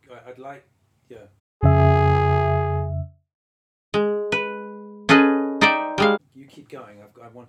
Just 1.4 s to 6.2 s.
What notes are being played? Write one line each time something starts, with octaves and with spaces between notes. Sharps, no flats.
F2 C#3 G#4 E5
G#3
B4
C#4 G#4 A4 B4 D#5
D#4 C5 D5 E5 G5
G3 G#3 F5